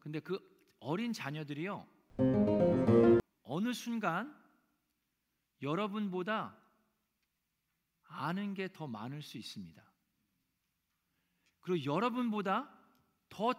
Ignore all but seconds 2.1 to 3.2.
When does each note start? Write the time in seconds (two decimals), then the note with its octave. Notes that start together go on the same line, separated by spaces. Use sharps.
2.19 C3
2.34 G#3
2.47 D#4
2.60 F3
2.72 C3
2.87 A#2
3.03 F4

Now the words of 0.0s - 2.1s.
근데 그 어린 자녀들이요.